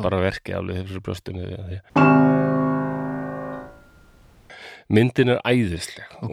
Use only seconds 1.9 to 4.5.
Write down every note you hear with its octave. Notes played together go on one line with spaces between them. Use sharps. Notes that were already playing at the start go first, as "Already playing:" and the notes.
G#1 C3 G#5 C#6 F6 E7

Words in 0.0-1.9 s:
bara verki alveg fyrir brjóstinu